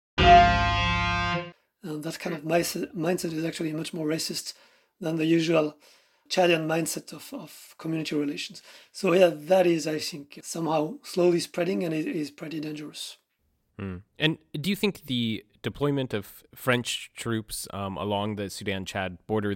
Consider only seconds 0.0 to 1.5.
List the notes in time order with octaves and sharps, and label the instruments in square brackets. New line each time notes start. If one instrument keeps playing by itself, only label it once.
[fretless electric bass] G#1 C#2 G#2 [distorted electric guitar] F3 [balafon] F#4 F5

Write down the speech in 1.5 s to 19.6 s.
And that kind of mindset is actually much more racist than the usual Chadian mindset of, of community relations. So, yeah, that is, I think, somehow slowly spreading and it is pretty dangerous. Mm. And do you think the deployment of French troops um, along the Sudan Chad border